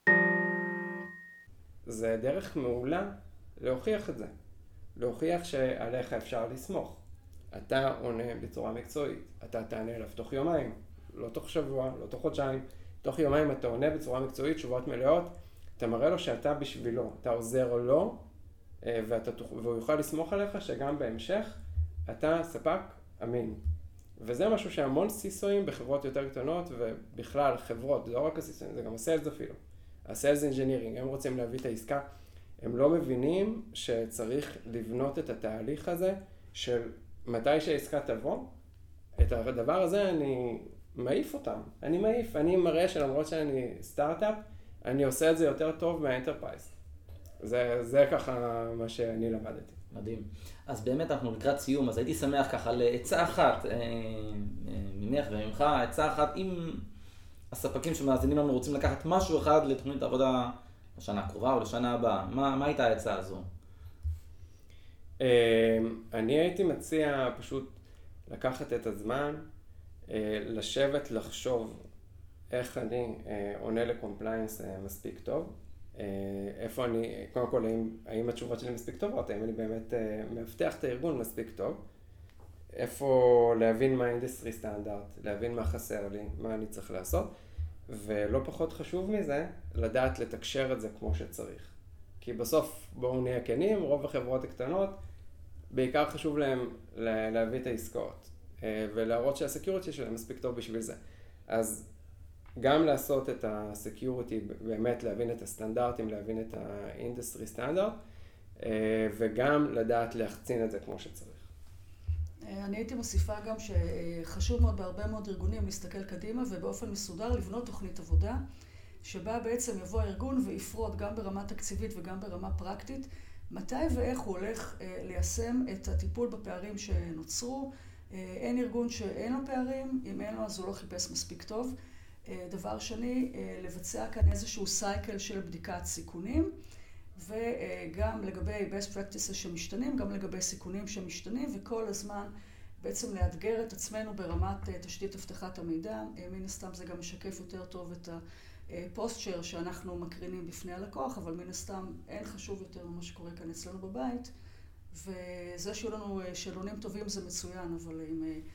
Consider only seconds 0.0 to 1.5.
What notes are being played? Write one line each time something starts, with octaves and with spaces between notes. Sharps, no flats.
F3 G3 A#6